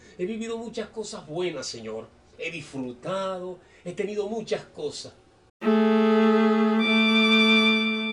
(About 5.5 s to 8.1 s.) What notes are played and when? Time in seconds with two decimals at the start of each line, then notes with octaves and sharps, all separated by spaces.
5.62 A3 G#4
6.82 A3 D6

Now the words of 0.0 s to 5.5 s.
He vivido muchas cosas buenas, Señor. He disfrutado, he tenido muchas cosas.